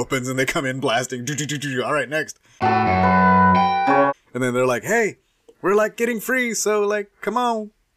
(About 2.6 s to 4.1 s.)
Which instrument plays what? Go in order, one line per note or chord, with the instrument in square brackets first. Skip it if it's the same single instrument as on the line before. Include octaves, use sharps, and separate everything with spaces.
[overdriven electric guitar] A2 [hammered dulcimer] F#4 A4
[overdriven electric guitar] F#2
[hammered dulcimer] B4
[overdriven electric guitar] G5
[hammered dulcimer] C#3 C#5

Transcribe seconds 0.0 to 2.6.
opens and they come in blasting. "Do, do, do, do, do." All right, next.